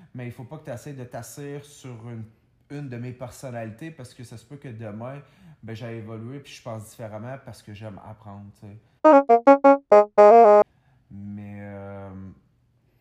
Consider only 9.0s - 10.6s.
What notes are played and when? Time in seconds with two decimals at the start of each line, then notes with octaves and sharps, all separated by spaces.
9.05 D#4
9.12 C#4
9.29 A#3
9.47 C#4
9.64 C#4
9.91 G#3
10.18 G#3
10.31 A#3
10.44 G#3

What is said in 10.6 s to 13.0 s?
Mais. euh,